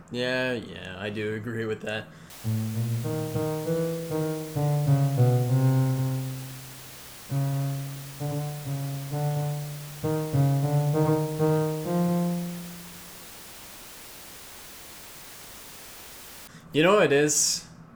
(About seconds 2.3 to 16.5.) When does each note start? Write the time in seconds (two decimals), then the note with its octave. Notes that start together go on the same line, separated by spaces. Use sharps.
2.44 A2
2.74 A#2
3.04 D#3
3.34 D#3
3.66 E3
4.10 D#3
4.56 D3
4.87 C#3
5.17 B2
5.47 C3
7.30 C#3
8.20 D3
8.66 C#3
9.11 D3
10.03 D#3
10.33 C#3
10.63 D3
10.94 D#3
11.39 D#3
11.85 F3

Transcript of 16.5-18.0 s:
You know it is?